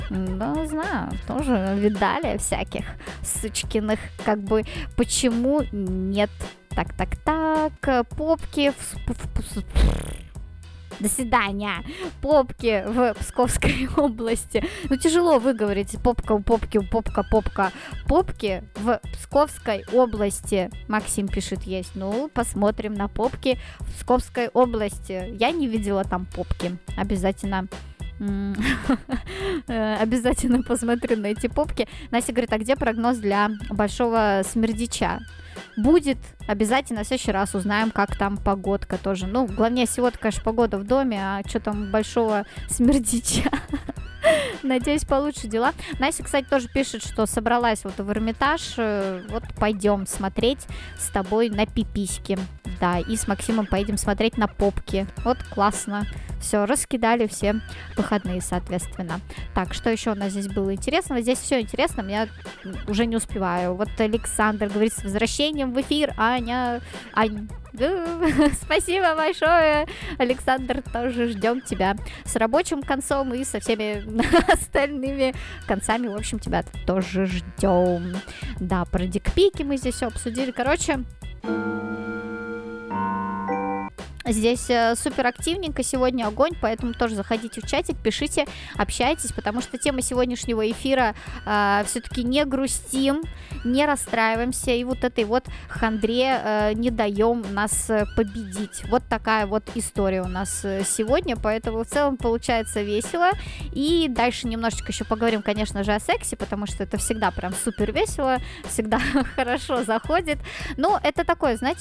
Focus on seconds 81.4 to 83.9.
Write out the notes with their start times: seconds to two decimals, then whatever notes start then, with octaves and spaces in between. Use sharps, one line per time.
81.44 G#2 A3 E4 A#4 A5 F6
82.91 G2 A#5 C6
83.48 D4 B4 G5 B6 D7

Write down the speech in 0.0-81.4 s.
Да, знаю, тоже видали всяких Сучкиных, как бы, почему нет? Так, так, так, попки в, до свидания. Попки в Псковской области. Ну, тяжело выговорить. Попка у попки у попка попка. Попки в Псковской области. Максим пишет, есть. Ну, посмотрим на попки в Псковской области. Я не видела там попки. Обязательно Обязательно посмотрю на эти попки. Настя говорит, а где прогноз для большого смердича? Будет обязательно в следующий раз узнаем, как там погодка тоже. Ну, главнее всего, конечно, погода в доме, а что там большого смердича. Надеюсь, получше дела. Настя, кстати, тоже пишет, что собралась вот в Эрмитаж. э, Вот пойдем смотреть с тобой на пиписьки. Да, и с Максимом поедем смотреть на попки. Вот классно. Все, раскидали все выходные, соответственно. Так, что еще у нас здесь было интересного? Здесь все интересно, я уже не успеваю. Вот Александр говорит, с возвращением в эфир, Аня. Ань, Спасибо большое, Александр, тоже ждем тебя с рабочим концом и со всеми остальными концами, в общем, тебя тоже ждем. Да, про дикпики мы здесь все обсудили. Короче,